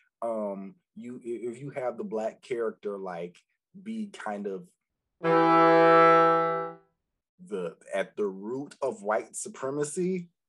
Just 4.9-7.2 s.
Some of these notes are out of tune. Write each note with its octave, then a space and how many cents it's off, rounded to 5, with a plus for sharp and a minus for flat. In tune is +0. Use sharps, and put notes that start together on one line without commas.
E3 +5 G4 -15